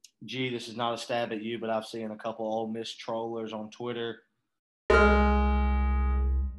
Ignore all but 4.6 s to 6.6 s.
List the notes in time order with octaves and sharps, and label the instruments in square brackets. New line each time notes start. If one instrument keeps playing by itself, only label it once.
[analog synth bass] C2 [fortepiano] G#3 F6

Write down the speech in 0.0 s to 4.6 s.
gee, this is not a stab at you, but I've seen a couple Ole Miss trollers on Twitter